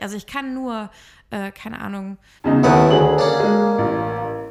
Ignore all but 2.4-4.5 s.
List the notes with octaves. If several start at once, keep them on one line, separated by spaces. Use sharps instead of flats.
E2 C#3 D#4
D#2 A2 D#3 B3 B4
D2 D3 G#4 F#7
A#3 C#4 D4
G#3
A1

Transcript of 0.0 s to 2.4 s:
Also ich kann nur, äh, keine Ahnung,